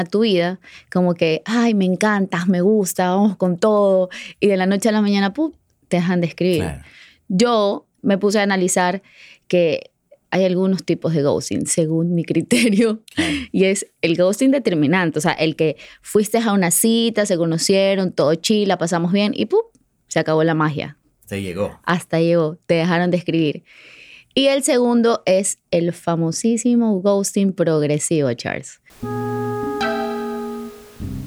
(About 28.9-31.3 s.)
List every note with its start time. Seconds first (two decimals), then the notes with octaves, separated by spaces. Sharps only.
29.02 A#2 B3 G#4
29.63 C4 C#4
29.81 A#3 E5 G5
31.00 F1 G2 C3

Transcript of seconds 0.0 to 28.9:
a tu vida como que, ay, me encantas, me gusta, vamos con todo, y de la noche a la mañana, ¡pum!, te dejan de escribir. Yo me puse a analizar que hay algunos tipos de ghosting, según mi criterio, y es el ghosting determinante, o sea, el que fuiste a una cita, se conocieron, todo chila, pasamos bien, y ¡pum!, se acabó la magia se llegó. Hasta llegó, te dejaron de escribir. Y el segundo es el famosísimo ghosting progresivo, Charles.